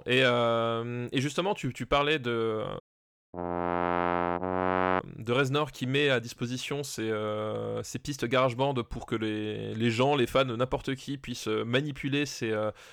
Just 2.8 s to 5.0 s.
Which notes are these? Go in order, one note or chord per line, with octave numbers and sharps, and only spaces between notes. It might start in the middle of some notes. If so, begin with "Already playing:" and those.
F2
F#2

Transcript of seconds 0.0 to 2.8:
Et, euh, justement, tu, parlais de,